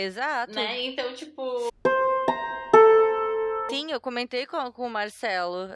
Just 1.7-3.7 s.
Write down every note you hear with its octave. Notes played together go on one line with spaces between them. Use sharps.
C5
A#5
A4